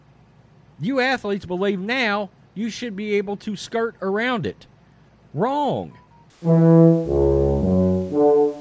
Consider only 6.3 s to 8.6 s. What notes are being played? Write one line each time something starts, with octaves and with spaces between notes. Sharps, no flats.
E3
C#2
F#2
D3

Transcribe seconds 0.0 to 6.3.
you athletes believe now you should be able to skirt around it. Wrong.